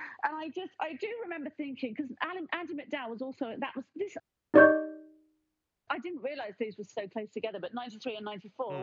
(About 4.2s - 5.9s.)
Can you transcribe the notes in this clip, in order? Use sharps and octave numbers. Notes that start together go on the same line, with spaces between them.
D#4 G4 D5 D#5 C#6 G6